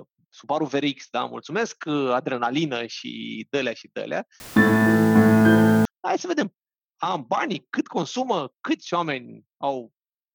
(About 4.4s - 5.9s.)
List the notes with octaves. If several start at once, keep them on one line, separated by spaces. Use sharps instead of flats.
A2 A6
E3
A2
E3 G6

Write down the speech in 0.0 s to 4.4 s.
Subaru VRX, da, mulțumesc, uh, adrenalină și dălea și dălea.